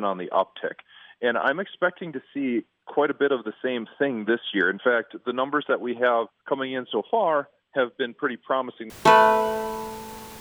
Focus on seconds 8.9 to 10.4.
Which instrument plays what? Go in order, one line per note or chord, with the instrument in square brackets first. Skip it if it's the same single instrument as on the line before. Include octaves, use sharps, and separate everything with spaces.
[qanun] A3 B4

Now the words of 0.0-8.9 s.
on the uptick. And I'm expecting to see quite a bit of the same thing this year. In fact, the numbers that we have coming in so far have been pretty promising